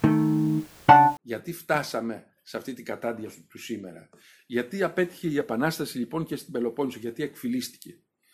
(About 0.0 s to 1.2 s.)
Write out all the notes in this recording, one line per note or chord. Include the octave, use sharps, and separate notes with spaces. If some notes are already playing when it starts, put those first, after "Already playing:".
D#3 A3
C#3 D4 D5 F#5 A5 C6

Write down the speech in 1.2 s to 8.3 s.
γιατί φτάσαμε σε αυτή την κατάντια του σήμερα. Γιατί απέτυχε η Επανάσταση λοιπόν και στην Πελοπόννησο, γιατί εκφυλίστηκε.